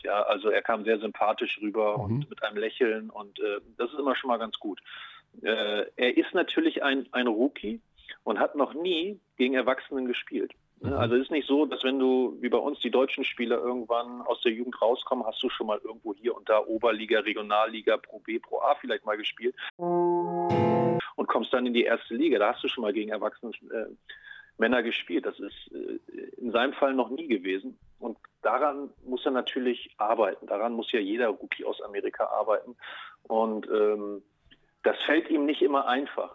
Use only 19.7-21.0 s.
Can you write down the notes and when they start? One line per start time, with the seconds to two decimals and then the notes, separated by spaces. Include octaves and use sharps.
19.80 F3
20.21 F3 G#4
20.49 C3 E3 A3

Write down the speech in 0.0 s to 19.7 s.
Ja, also er kam sehr sympathisch rüber mhm. und mit einem Lächeln und äh, das ist immer schon mal ganz gut. Äh, er ist natürlich ein, ein Rookie und hat noch nie gegen Erwachsenen gespielt. Mhm. Also es ist nicht so, dass wenn du, wie bei uns, die deutschen Spieler irgendwann aus der Jugend rauskommen, hast du schon mal irgendwo hier und da Oberliga, Regionalliga, Pro B, Pro A vielleicht mal gespielt